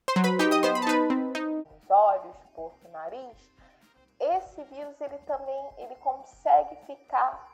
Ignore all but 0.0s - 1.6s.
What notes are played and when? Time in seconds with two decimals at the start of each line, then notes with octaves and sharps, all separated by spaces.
0.08 C5 C6
0.16 F#3
0.24 B4 B5
0.39 D#4 G4 G5
0.51 D#5 D#6
0.63 B3 C5 C6
0.75 B5
0.82 A5
0.87 D#4 B4 B5
1.10 C4
1.35 D#4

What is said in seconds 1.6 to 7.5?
nos olhos, boca, nariz, esse vírus ele também ele consegue ficar